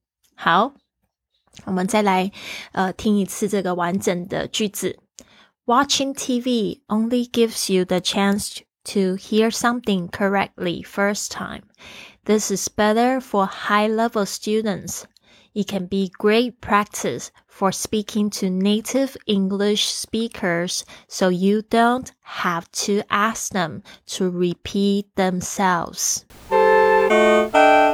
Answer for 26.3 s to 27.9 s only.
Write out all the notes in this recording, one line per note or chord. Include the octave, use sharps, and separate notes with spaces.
G3 A4 C5 A5
A3 F4 F#4 D#5
D4 A4 D#5 E5 G5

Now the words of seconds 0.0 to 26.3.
好，我们再来呃听一次这个完整的句子。Watching TV only gives you the chance to hear something correctly first time. This is better for high level students. It can be great practice for speaking to native English speakers so you don't have to ask them to repeat themselves.